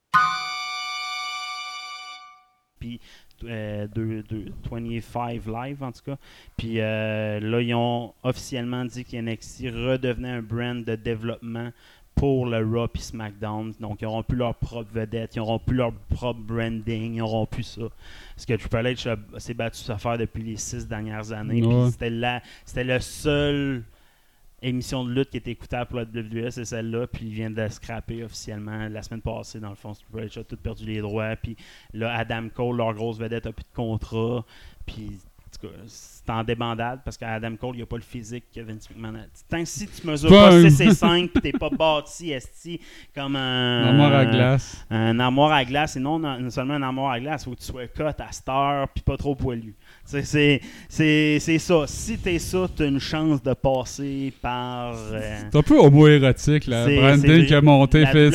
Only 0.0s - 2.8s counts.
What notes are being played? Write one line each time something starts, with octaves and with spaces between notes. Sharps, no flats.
F#5 C6 D6 D#6 F#6